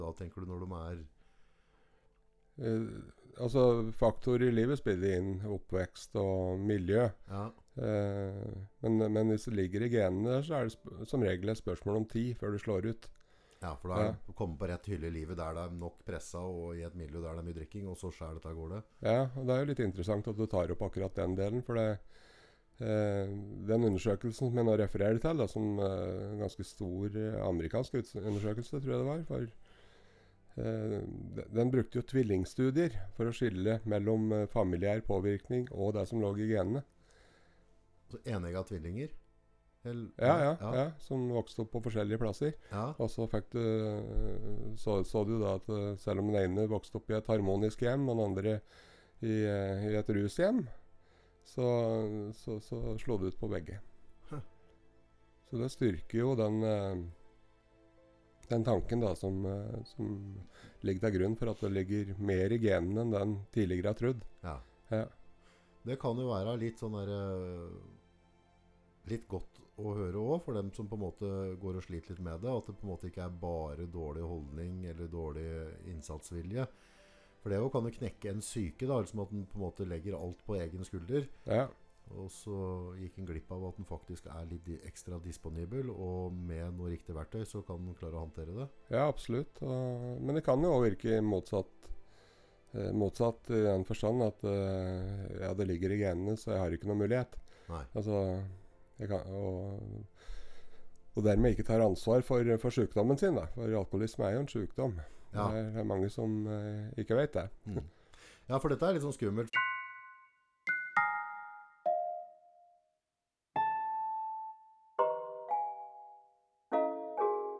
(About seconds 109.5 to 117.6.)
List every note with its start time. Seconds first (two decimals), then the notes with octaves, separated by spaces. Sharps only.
109.53 C6 F#6 B6 C#7 F7
110.67 F#6 C7
110.97 G#5 A#5 D#6 F6 A#6 C7
111.86 D#5 F5
113.56 A5
114.99 G4 B4 C5 D#5 A#5 C6
115.49 F5 G#5
116.72 C#4 E4 A4 D#5 F5 A#5
117.17 F#4 G#4 A#4 C#5 G#5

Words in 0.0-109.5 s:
da, tenker du, når de er altså Faktorer i livet spiller inn. Oppvekst og miljø. Ja, Eh, men, men hvis det ligger i genene der, så er det som regel et spørsmål om tid før du slår ut. ja for da er det å komme på rett hylle i livet der det er nok pressa, og i et miljø der det er mye drikking, og så skjærer dette av gårde. Ja, og Det er jo litt interessant at du tar opp akkurat den delen. For det, eh, den undersøkelsen som jeg nå refererer til, da, som eh, en ganske stor eh, amerikansk undersøkelse, tror jeg det var for, eh, Den brukte jo tvillingstudier for å skille mellom eh, familiær påvirkning og det som lå i genene. Så enegga tvillinger? Eller- Ja, ja, ja, Som vokste opp på forskjellige plasser. ja. Og så du så, så du da at eh, selv om den ene vokste opp i et harmonisk hjem, og den andre i, eh, i et rushjem, så, så, så slo det ut på begge. Huh. Så det styrker jo den eh, den tanken da som, eh, som ligger til grunn for at det ligger mer i genene enn den tidligere har trodd. ja. Ja. Det kan jo være litt sånn der eh, Litt godt å høre òg, for dem som på en måte går og sliter litt med det. At det på en måte ikke er bare dårlig holdning eller dårlig innsatsvilje. For det jo kan jo knekke en syke, da, liksom at en på en måte legger alt på egen skulder. ja. Og så gikk en glipp av at han faktisk er litt ekstra disponibel, og med noe riktig verktøy så kan han klare å håndtere det. Ja, absolutt. Men det kan jo òg virke motsatt. Eh, motsatt i den forstand at eh, ja, det ligger i genene, så jeg har ikke noen mulighet. Nei. Altså, kan, og, og dermed ikke tar ansvar for, for sykdommen sin. Da. For alkoholisme er jo en sykdom. Ja. Det, er, det er mange som eh, ikke vet det. Mm. Ja, for dette er litt sånn skummelt,